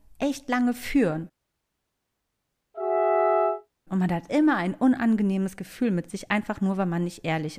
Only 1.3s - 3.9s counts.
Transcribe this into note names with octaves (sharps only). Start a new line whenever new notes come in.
F#4 G#4 E5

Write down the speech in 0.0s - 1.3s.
echt lange führen.